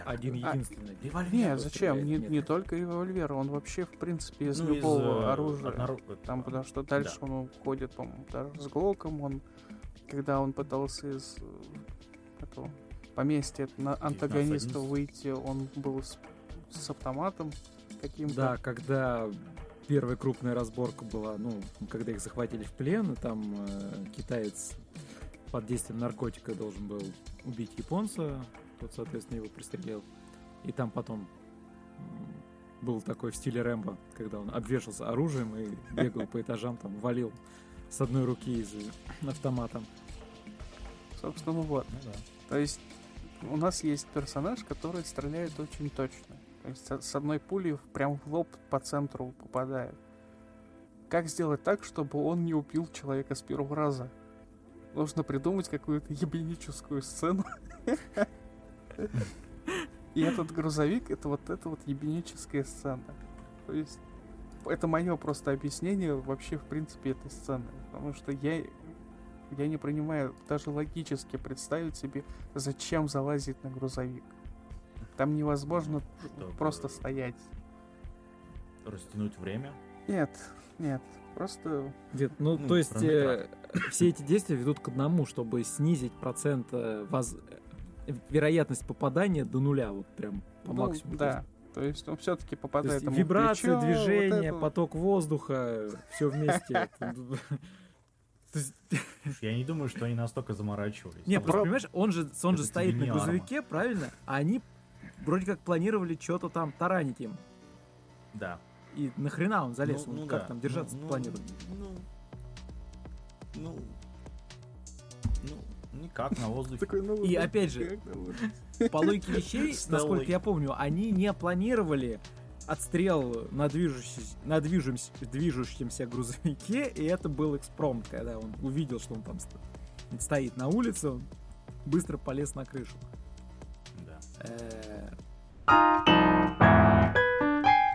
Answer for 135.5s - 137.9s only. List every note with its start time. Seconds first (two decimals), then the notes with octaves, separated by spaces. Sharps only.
135.68 D#4 F4 G#5 A#5 D#6 F6
136.07 C2 F3 D#4 E7 F#7
136.60 D#1 E2 G#2 E4 G#6
137.15 B4 G#6
137.41 D4
137.64 G5 G#5 C7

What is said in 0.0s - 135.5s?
один А, единственный. Револьвер. Нет, зачем? Не, не только револьвер, он вообще, в принципе, из Ну, из, любого э, оружия. однору- Там, потому что дальше Да. он уходит, по-моему, даже с Глоком, он, когда он пытался из э, этого поместья на антагониста 19-11. выйти, он был с, с автоматом каким-то. Да, когда первая крупная разборка была, ну, когда их захватили в плен, и там э, китаец под действием наркотика должен был убить японца, тот, соответственно, его пристрелил. И там потом был такой в стиле Рэмбо, когда он обвешался оружием и бегал по этажам, там, валил с одной руки из автомата. Собственно, вот. Ну да. То есть у нас есть персонаж, который стреляет очень точно. То есть с- одной пули прям в лоб по центру попадает. Как сделать так, чтобы он не убил человека с первого раза? Нужно придумать какую-то ебеническую сцену. И этот грузовик это вот эта вот ебеническая сцена. То есть это мое просто объяснение вообще в принципе этой сцены. Потому что я я не принимаю даже логически представить себе, зачем залазить на грузовик. Там невозможно Чтобы- просто стоять. Растянуть время. Нет, нет, просто Нет, ну, Ну, то есть э, все эти действия ведут к одному, чтобы снизить процент э, воз- вероятность попадания до нуля, вот прям по ну, максимуму. да. То есть он все-таки попадает ему вибрация, плечо, вот движение, это вот. поток воздуха, все вместе. Я не думаю, что они настолько заморачивались. Не, просто понимаешь, он же, он же стоит на грузовике, правильно? А они вроде как планировали что-то там таранить им. Да. И нахрена он залез? Ну, он ну как да. там держаться Ну, ну, планирует? Ну, ну, ну, никак на воздухе. И опять же. По логике вещей, насколько я помню, они не планировали отстрел на, движущемся, на движемся- движущемся грузовике, и это был экспромт, когда он увидел, что он там ст- стоит на улице, он быстро полез на крышу. Да. Э,